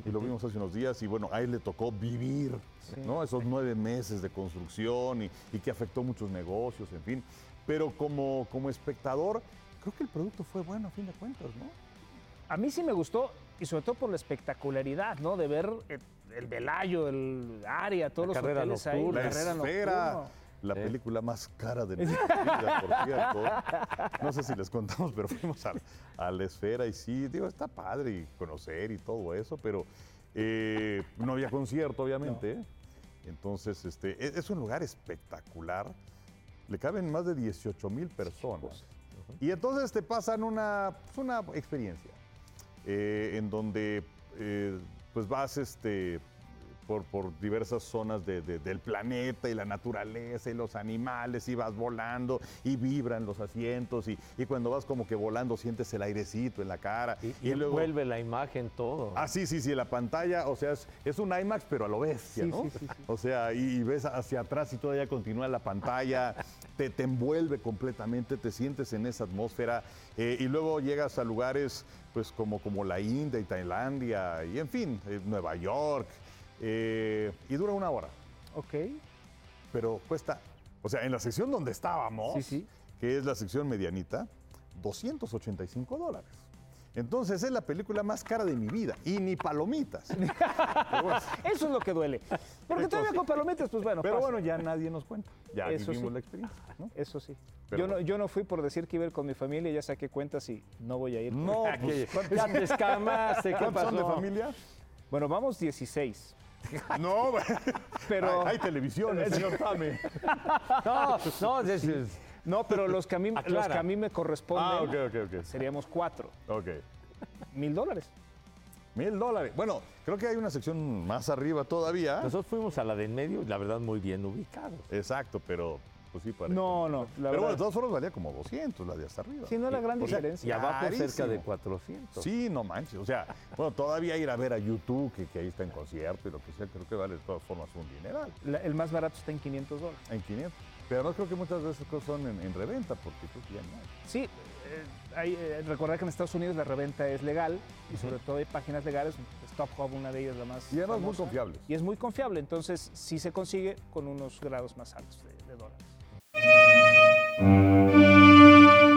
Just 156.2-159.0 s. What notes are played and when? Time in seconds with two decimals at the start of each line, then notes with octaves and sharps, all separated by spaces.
156.36 D#5
157.42 G2
157.89 D4 D5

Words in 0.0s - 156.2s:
y lo vimos hace unos días y bueno, a él le tocó vivir, Sí. ¿no? Esos nueve meses de construcción y, y que afectó muchos negocios, en fin. Pero como, como espectador, creo que el producto fue bueno a fin de cuentas, ¿no? A mí sí me gustó y sobre todo por la espectacularidad, ¿no? De ver el, el Velayo, el área, todos La los carrera hoteles ahí, nocturna. la carrera esfera, nocturna. la película más cara de nuestra vida, por cierto. No sé si les contamos, pero fuimos a, a la esfera y sí, digo, está padre y conocer y todo eso, pero eh, no había concierto, obviamente. ¿eh? Entonces, este, es, es un lugar espectacular. Le caben más de 18 mil personas. Y entonces te pasan una, pues, una experiencia eh, en donde eh, pues vas este, por, por diversas zonas de- de- del planeta y la naturaleza y los animales y vas volando y vibran los asientos y, y cuando vas como que volando sientes el airecito en la cara. Y, y vuelve la imagen todo. Ah, sí, sí, sí, la pantalla, o sea, es, es un IMAX, pero a lo bestia, Sí, ¿no? sí, sí. O sea, y, y ves hacia atrás y todavía continúa la pantalla, te, te envuelve completamente, te sientes en esa atmósfera, eh, y luego llegas a lugares, pues, como, como la India y Tailandia, y en fin, eh, Nueva York, eh, y dura una hora, Ok. pero cuesta, o sea, en la sección donde estábamos, Sí, sí. que es la sección medianita, 285 dólares. Entonces es la película más cara de mi vida y ni palomitas. Bueno, Eso es lo que duele. Porque todavía con palomitas, pues bueno. pero pasa. bueno, ya nadie nos cuenta. Ya Eso vivimos sí. la experiencia. ¿no? Eso sí. Pero yo, no, yo no fui por decir que iba a ir con mi familia, ya saqué cuentas y no voy a ir. No, pues, ya te escamaste, ¿qué ¿cuántos son de pasó? familia? Bueno, vamos 16. No, Pero- hay, hay televisiones, señor Tame. No, no, es- No, pero los que a mí, los Aclara. que a mí me corresponden Ah, seríamos cuatro. Ok. Mil dólares. Mil dólares. Bueno, creo que hay una sección más arriba todavía. nosotros fuimos a la de en medio la verdad muy bien ubicados. Exacto, pero pues sí parece. No, no, la pero bueno, verdad. de todas formas valía como 200 la de hasta arriba. Sí, no era gran O sea, diferencia. Y abajo cerca carísimo. de 400. Sí, no manches. O sea, bueno, todavía ir a ver a YouTube, que, que ahí está en concierto y lo que sea, creo que vale de todas formas un dineral. La- el más barato está en 500 dólares. En 500. Pero no creo que muchas de esas cosas son en, en reventa, porque creo que ya no hay. Sí, eh, hay, eh, recordar que en Estados Unidos la reventa es legal y sobre todo hay páginas legales, Stop Hub, una de ellas la más Y además muy famosa, confiables. Y es muy confiable, entonces sí se consigue con unos grados más altos de, de dólares.